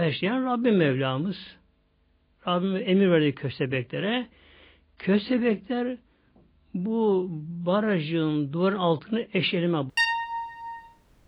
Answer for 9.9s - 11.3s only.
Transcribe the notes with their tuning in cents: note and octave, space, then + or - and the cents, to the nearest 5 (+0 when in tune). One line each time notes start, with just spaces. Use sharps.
A#5 -10